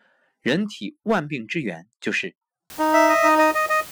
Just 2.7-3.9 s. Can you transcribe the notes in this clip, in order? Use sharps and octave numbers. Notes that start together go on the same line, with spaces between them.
D#4
E5
D#5
D#4
D#5
D#5
D#5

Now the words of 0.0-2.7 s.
人体万病之源就是